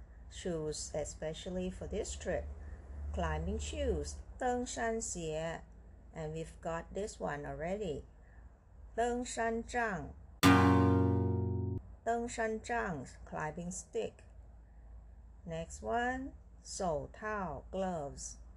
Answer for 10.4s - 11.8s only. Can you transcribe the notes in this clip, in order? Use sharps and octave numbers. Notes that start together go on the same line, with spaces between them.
F#2 A#2 F4 G5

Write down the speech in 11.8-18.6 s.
Dengshan Zhang, climbing stick. Next one, Shou Tao, gloves.